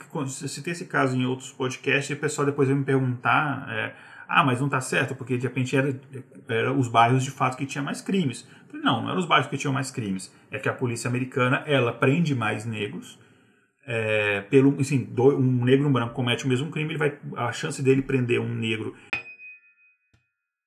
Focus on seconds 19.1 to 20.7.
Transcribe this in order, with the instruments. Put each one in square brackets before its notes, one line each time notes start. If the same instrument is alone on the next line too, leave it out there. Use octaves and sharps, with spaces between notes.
[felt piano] D#7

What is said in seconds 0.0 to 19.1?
citei esse caso em outros podcasts e o pessoal depois veio me perguntar. É, ah, mas não está certo, porque de repente era, era os bairros de fato que tinha mais crimes. Não, não eram os bairros que tinham mais crimes. É que a polícia americana, ela prende mais negros. É, pelo, assim, um negro e um branco comete o mesmo crime, ele vai, a chance dele prender um negro